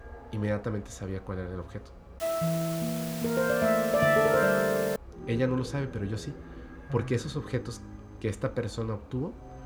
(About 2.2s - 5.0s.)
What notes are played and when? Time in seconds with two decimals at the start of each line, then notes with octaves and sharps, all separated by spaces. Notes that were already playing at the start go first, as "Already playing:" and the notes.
Already playing: E5
2.41 E3
2.82 A#3
3.21 A#3 A#4
3.37 C5
3.50 D5
3.62 A3 E5
3.94 D5
4.02 D3 E5
4.16 A4
4.25 A#4
4.34 C5
4.42 G3 D5